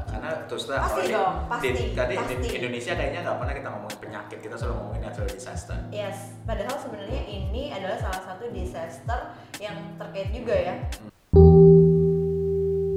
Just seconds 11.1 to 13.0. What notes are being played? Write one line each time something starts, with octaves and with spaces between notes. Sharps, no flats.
E2 G4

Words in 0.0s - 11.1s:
Karena terus terang Pasti kalau di- dong, pasti, di, tadi di pasti. Indonesia kayaknya nggak pernah kita ngomongin penyakit, kita selalu ngomongin natural disaster. Yes, padahal sebenarnya ini adalah salah satu disaster yang terkait juga ya Hmm.